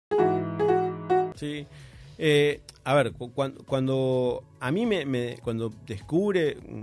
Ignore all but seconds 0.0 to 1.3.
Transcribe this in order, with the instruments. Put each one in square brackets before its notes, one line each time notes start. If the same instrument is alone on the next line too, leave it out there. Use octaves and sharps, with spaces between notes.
[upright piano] G#4
G#2 E3 F#4
G#4
F#4
F#4